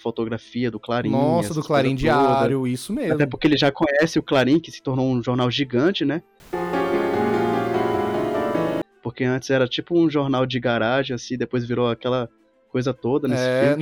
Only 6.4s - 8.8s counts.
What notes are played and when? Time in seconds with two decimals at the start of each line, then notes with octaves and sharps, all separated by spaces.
6.53 F3 F#4 G#4
6.73 C#4 F4 G4
6.93 G#3 F4 G4
7.13 A#2 F#4 G#4
7.34 F3 F4 G4
7.53 C#4 F4 G4
7.74 G#3 E4 F#4
7.94 A#2 E4 F#4
8.14 C#3 D#4 F4
8.34 A3 D4 E4
8.54 E3 C#4 D#4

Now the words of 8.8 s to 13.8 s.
Porque antes era tipo um jornal de garagem, assim, depois virou aquela coisa toda nesse É, filme.